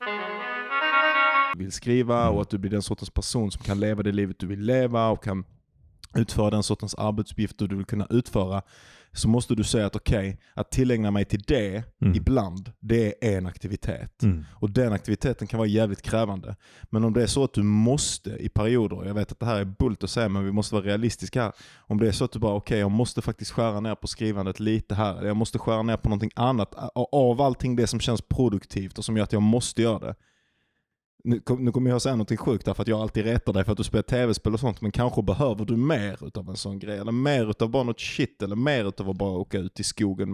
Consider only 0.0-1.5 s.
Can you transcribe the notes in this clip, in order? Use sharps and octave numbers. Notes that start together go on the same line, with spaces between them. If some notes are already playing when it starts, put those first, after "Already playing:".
B3
G#3
F#3
G#3
B3
C#4
D#4
C#4
D#4
C#4
C#4